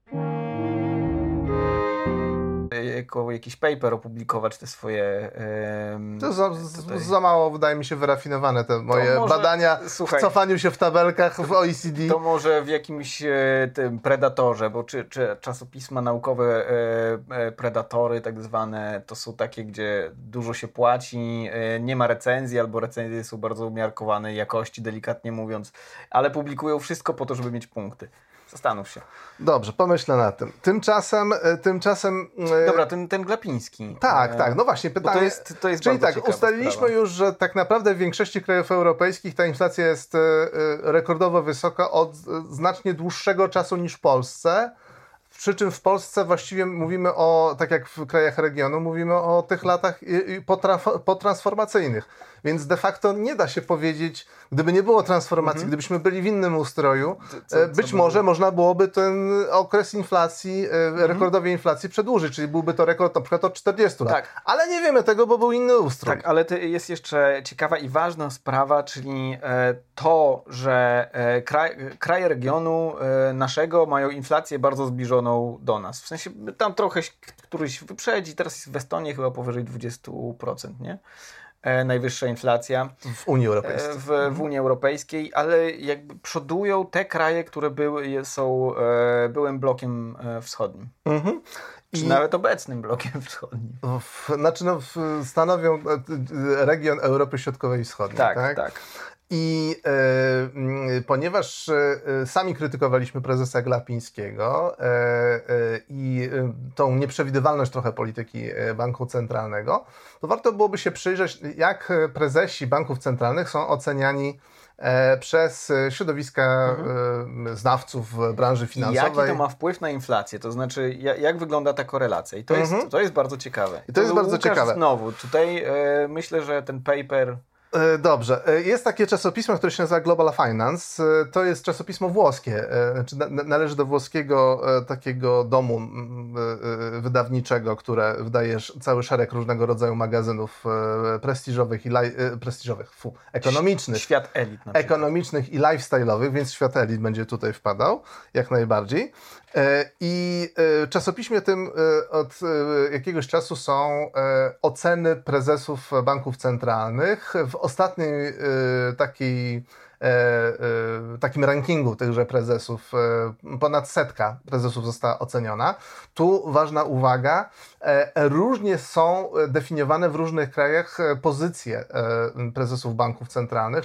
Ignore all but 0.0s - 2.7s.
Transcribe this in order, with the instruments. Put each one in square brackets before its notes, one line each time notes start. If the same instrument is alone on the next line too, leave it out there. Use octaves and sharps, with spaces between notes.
[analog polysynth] D#3 C#4 [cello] A#3
[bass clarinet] A2
[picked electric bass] A1 D#2
[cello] D#4 C5 [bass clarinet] G#4
[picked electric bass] E1 F3 B3 [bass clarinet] G4